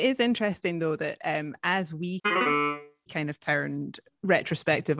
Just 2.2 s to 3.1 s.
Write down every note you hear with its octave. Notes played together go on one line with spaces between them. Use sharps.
G#3
F3
F#3
B3
D3